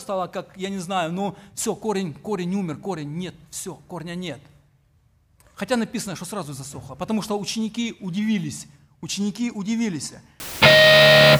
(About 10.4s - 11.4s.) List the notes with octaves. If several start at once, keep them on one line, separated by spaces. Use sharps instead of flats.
D2 D#5